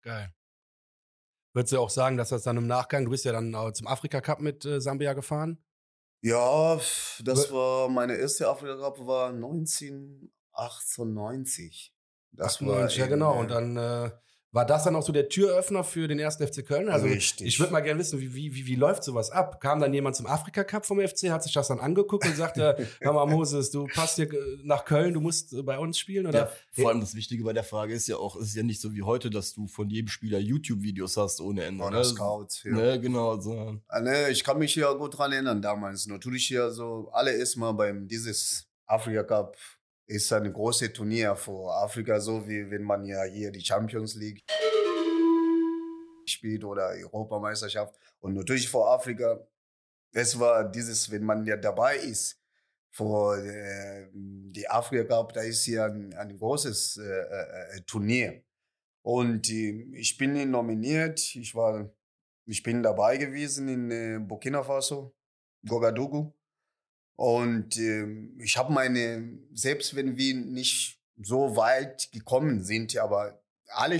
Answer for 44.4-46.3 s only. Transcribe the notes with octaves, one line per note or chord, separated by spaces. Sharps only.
D#5
A4
G#4
F4
E4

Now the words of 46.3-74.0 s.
spielt oder Europameisterschaft. Und natürlich für Afrika, es war dieses, wenn man ja dabei ist, für äh, die Afrika Cup, da ist ja ein, ein großes äh, äh, Turnier. Und äh, ich bin nominiert, ich war, ich bin dabei gewesen in äh, Burkina Faso, Gogadugu. Und ähm, ich habe meine, selbst wenn wir nicht so weit gekommen sind, aber alle